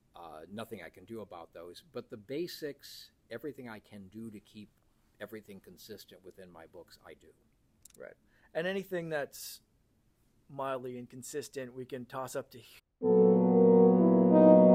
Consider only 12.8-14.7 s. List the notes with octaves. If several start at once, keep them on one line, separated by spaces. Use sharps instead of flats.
A#2 F#3 B3 A4
A#4
E4
D#4